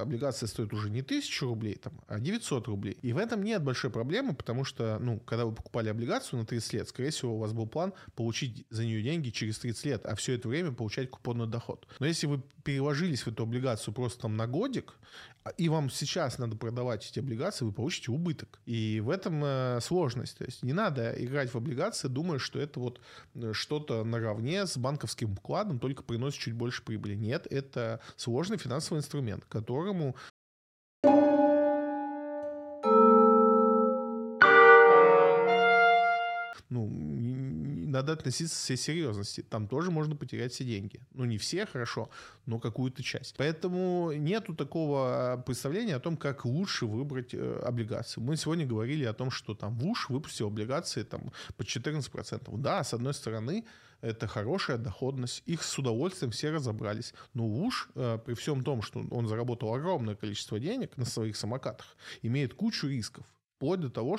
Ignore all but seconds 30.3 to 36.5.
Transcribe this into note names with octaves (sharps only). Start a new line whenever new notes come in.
D4 G#5
G#3 A#3 A4 C5 G#5 E6
D4 G4 A#4 D6 F#6
D3 E3 F#3
F5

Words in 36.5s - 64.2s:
ну, надо относиться все серьезности. Там тоже можно потерять все деньги. Ну, не все, хорошо, но какую-то часть. Поэтому нету такого представления о том, как лучше выбрать э, облигации. Мы сегодня говорили о том, что там ВУШ выпустил облигации там по 14%. Да, с одной стороны, это хорошая доходность, их с удовольствием все разобрались. Но уж э, при всем том, что он заработал огромное количество денег на своих самокатах, имеет кучу рисков. Вплоть до того,